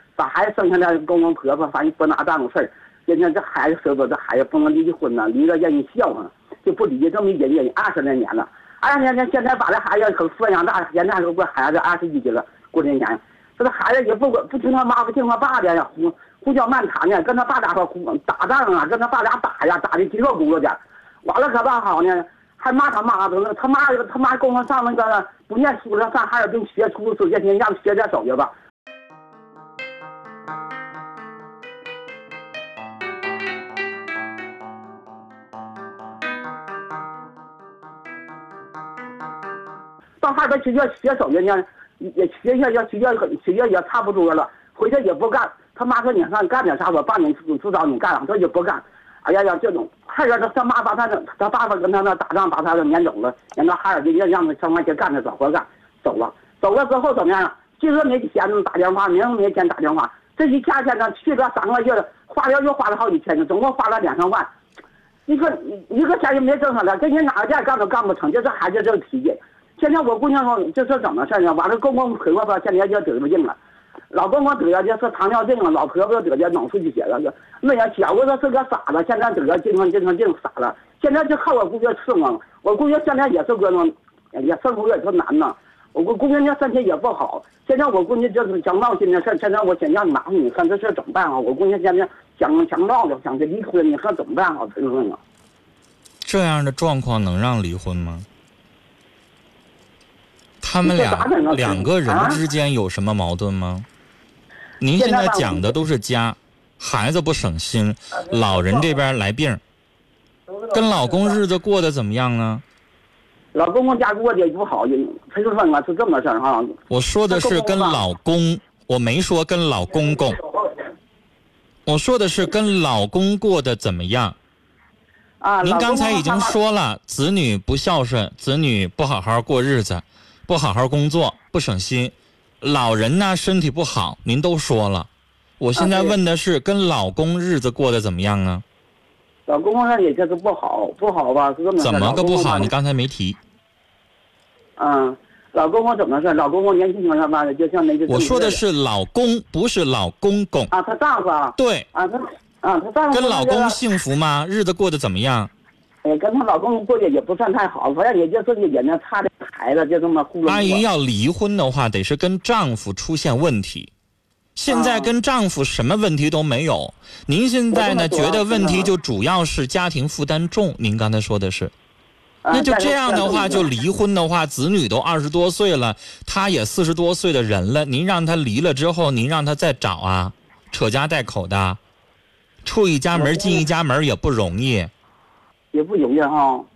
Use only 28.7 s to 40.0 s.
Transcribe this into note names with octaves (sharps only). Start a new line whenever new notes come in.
C4 D#5
D#3
A3
D#3
C4 C5
D#3
A3
D#3
C4
D#3
A3
D#3
C4 B4
D#3 B4
A3 C5
D#3 C5
C4 D#5
A2 E5
G3 F#4
A2 G4
G4
C4 F#4
A2
G4
G3
E4
A2
C4 F#4
A2
G3
A2
C4
A2
G3
A2
B3 D#4
D#3
G3
D#3
B3
D#3
G3
D#3
B3 E4
D#3
G3
D#3
B3
D#3
G3
D#3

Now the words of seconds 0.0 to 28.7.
把孩子生下来，公公婆婆反正不拿当回事儿。现在这孩子说说这孩子不能离婚呢，离了让人笑话，就不离，这么忍忍二十来年了，二十来年现在把这孩子可抚养大，现在都过孩子二十一岁了，过这年，这个孩子也不管不听他妈不听他爸的呀，胡胡搅蛮缠的，跟他爸俩说胡打仗啊，跟他爸俩打呀，打的叽里咕噜的，完了可倒好呢，还骂他妈的，他妈他妈供他上那个不念书了，上哈尔滨学厨师去，让学点手艺吧，